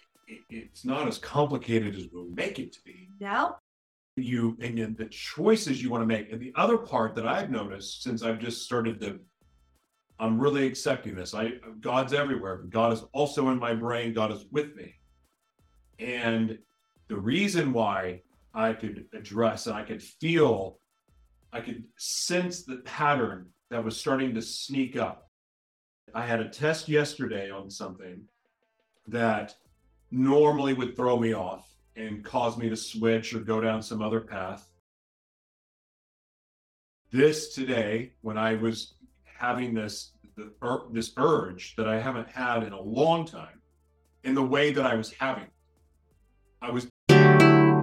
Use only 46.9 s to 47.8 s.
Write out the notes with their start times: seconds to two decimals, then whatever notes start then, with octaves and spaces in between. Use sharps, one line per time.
47.09 D3 F#3 A3 G4
47.40 E4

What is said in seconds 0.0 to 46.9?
it's not as complicated as we'll make it to be. No. You and the choices you want to make. And the other part that I've noticed since I've just started the, I'm really accepting this. I God's everywhere, but God is also in my brain. God is with me. And the reason why I could address and I could feel, I could sense the pattern that was starting to sneak up. I had a test yesterday on something that normally would throw me off and cause me to switch or go down some other path. This today, when I was having this the, this urge that I haven't had in a long time, in the way that I was having, I was